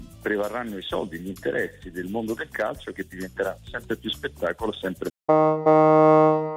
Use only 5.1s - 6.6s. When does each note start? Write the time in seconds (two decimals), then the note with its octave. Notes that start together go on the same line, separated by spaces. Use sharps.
5.29 D#3
5.67 D#3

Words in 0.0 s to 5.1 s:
prevarranno i soldi, gli interessi del mondo del calcio che diventerà sempre più spettacolo, sempre